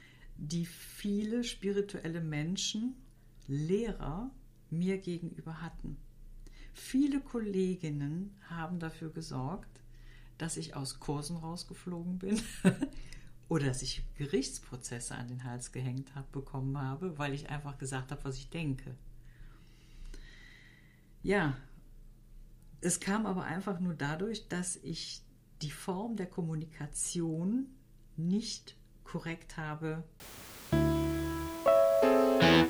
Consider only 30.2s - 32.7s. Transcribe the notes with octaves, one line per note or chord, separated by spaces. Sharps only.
D2 E4
C#5 E5
C4 G#4 A4
E2 E3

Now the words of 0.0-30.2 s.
die viele spirituelle Menschen, Lehrer mir gegenüber hatten. Viele Kolleginnen haben dafür gesorgt, dass ich aus Kursen rausgeflogen bin oder dass ich Gerichtsprozesse an den Hals gehängt habe, bekommen habe, weil ich einfach gesagt habe, was ich denke. Ja, es kam aber einfach nur dadurch, dass ich die Form der Kommunikation nicht korrekt habe